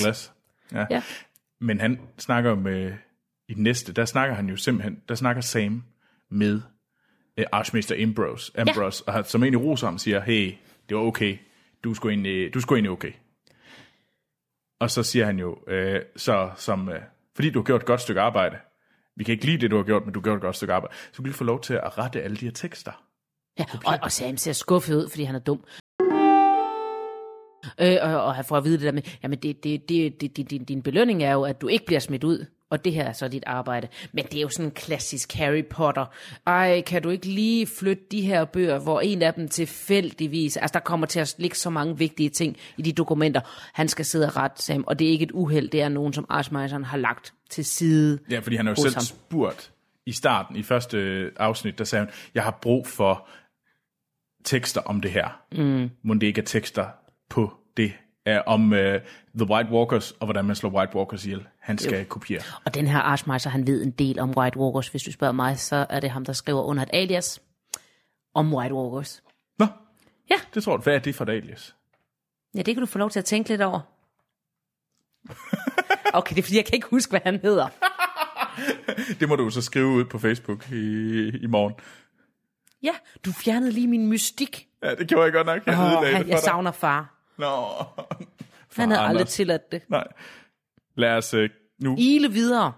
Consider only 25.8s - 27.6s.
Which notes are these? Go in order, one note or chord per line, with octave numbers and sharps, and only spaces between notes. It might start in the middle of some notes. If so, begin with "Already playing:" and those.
F#4
D#4 G4
A4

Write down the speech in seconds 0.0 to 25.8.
glas. Ja. Ja. Men han snakker med, i den næste, der snakker han jo simpelthen, der snakker Sam med øh, Archmester Ambrose, Ambrose ja. og han, som egentlig roser ham siger, hey, det var okay, du skulle egentlig, du skulle egentlig okay. Og så siger han jo, øh, så som, øh, fordi du har gjort et godt stykke arbejde, vi kan ikke lide det, du har gjort, men du har gjort et godt stykke arbejde, så kan du få lov til at rette alle de her tekster. Ja, og, og Sam ser skuffet ud, fordi han er dum.